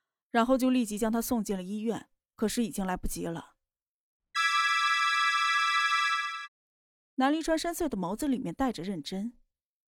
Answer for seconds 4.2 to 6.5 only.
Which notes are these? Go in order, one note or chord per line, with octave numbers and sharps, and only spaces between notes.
D6 E6 G#6 B6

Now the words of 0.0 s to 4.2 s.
然后就立即将他送进了医院。可是已经来不及了。